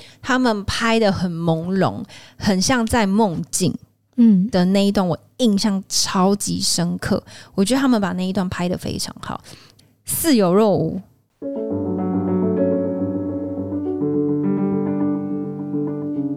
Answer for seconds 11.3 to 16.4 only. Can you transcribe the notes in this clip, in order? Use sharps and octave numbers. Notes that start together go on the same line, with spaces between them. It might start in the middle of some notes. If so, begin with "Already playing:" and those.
C#4
A3
G2
F#3
F#3
G2
F#3
A3
C#4
C#4
C#4
G2
G2
C#4
C#4
G2
D4
F#4
D3
D3
D3
G3
G3
D3
D4
D4
D4
D3
D3
D4
D3
D4
D4
C#3